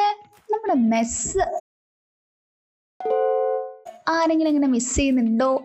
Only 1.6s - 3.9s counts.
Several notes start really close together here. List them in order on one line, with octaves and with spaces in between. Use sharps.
F#5 A4 C5